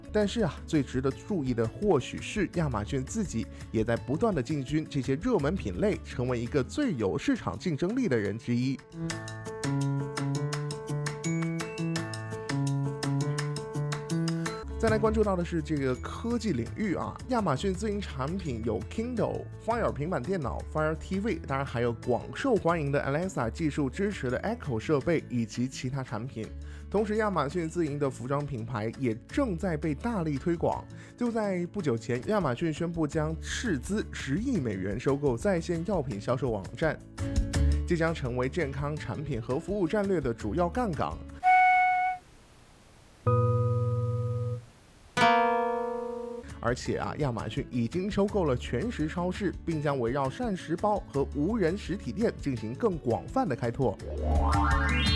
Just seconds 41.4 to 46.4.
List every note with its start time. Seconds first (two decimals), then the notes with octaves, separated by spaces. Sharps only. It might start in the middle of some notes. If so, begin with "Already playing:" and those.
41.44 F#5
43.26 G2 A#2 B4 D#6
45.17 A#3 B3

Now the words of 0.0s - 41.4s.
但是啊，最值得注意的或许是亚马逊自己也在不断的进军这些热门品类，成为一个最有市场竞争力的人之一。再来关注到的是这个科技领域啊，亚马逊自营产品有 Kindle、Fire 平板电脑、Fire TV，当然还有广受欢迎的 Alexa 技术支持的 Echo 设备以及其他产品。同时，亚马逊自营的服装品牌也正在被大力推广。就在不久前，亚马逊宣布将斥资十亿美元收购在线药品销售网站，这将成为健康产品和服务战略的主要杠杆。